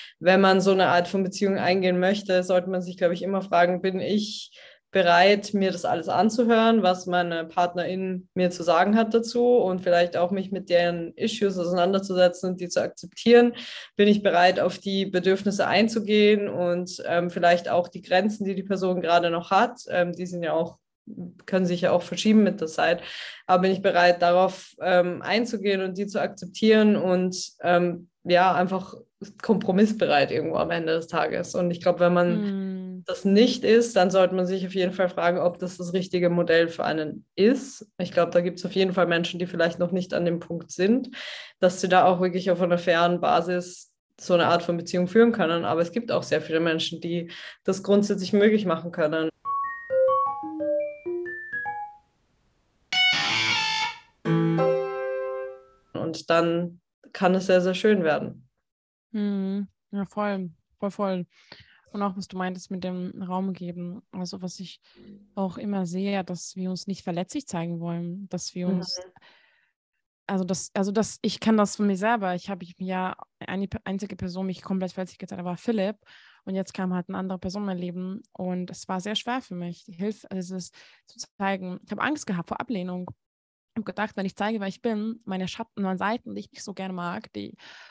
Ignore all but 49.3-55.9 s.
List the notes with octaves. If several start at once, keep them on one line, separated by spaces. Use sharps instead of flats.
C#6
A#6
C5
C#6
G#5
D#4
D5
D7
F4
A6
G#6
G#5
F#5
D2
A2
A#4 A5
E3 A3
G4 C5 E6